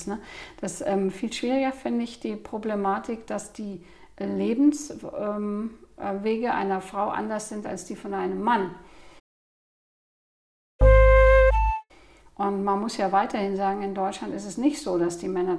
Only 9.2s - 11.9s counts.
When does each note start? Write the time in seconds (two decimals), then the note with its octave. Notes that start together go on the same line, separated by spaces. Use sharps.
10.81 G#1 C5
11.52 A5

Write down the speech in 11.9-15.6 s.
Und man muss ja weiterhin sagen, in Deutschland ist es nicht so, dass die Männer